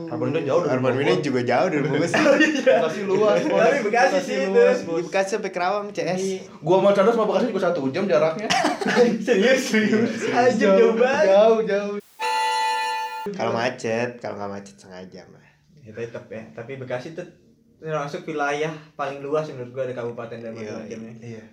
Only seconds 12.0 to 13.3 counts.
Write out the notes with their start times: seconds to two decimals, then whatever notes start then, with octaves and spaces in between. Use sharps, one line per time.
12.20 B4 A5 F6